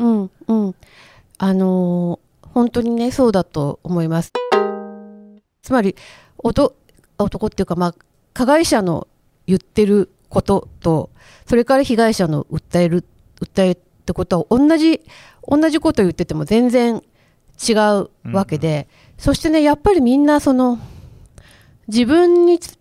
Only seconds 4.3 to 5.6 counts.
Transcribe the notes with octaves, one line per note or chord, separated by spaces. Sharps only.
B4
G#3 G4 A#4